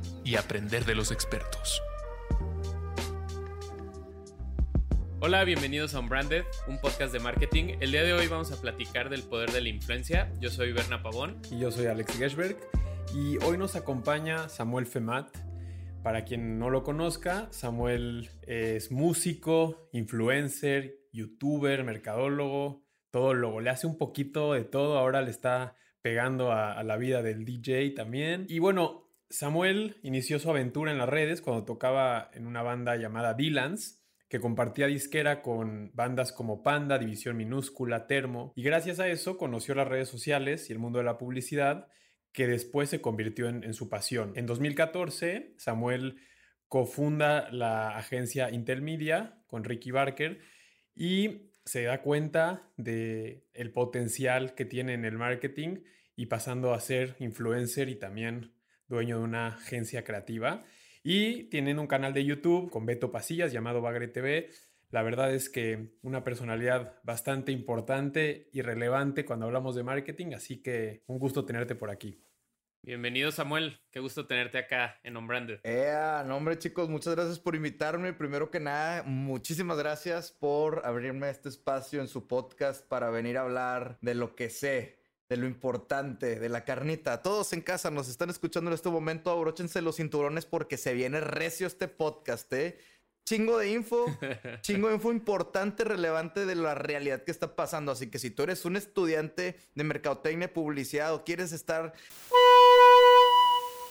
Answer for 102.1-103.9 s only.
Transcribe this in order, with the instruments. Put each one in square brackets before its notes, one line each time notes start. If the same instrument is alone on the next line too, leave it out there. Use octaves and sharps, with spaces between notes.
[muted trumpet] B4 [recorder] B5